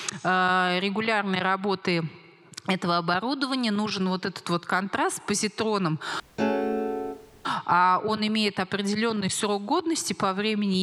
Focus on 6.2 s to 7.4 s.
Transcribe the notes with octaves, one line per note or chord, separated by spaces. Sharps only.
A3 C#4 F#4 G#4 A4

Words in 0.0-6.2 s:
а, регулярной работы этого оборудования нужен вот этот вот контраст с позитроном,